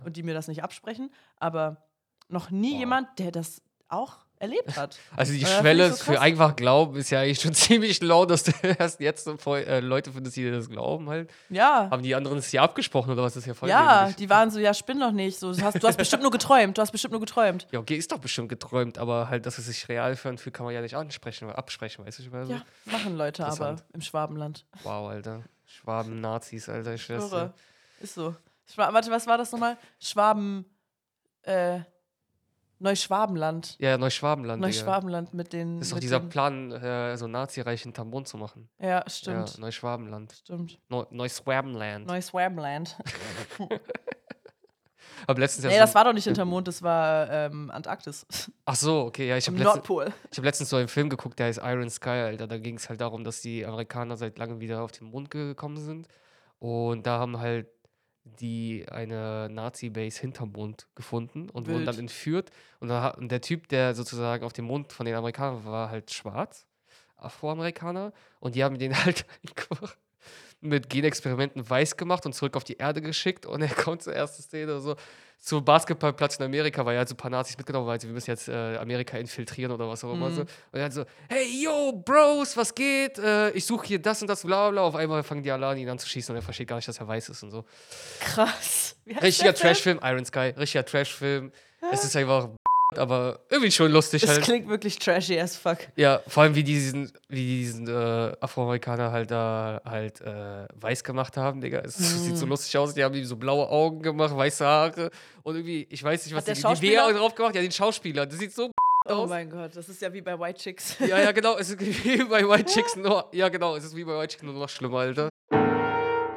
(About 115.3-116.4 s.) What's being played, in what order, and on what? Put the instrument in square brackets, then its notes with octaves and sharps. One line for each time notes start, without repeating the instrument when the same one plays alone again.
[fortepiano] E2 A2 D3 [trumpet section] A#4